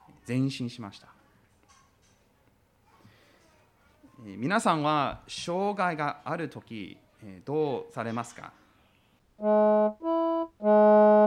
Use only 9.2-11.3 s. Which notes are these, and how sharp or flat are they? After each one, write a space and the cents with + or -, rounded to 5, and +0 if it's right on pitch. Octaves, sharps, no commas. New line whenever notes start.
G#3 +35
E4 +5
G#3 +30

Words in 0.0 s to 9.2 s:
前進しました。皆さんは障害があるとき、どうされますか？